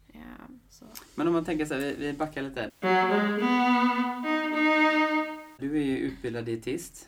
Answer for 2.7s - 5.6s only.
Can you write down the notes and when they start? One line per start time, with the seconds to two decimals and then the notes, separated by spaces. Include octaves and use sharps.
2.83 F#3
3.11 G#3
3.39 B3
4.24 D#4
4.53 D#4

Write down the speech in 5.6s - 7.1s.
Du är ju utbildad dietist.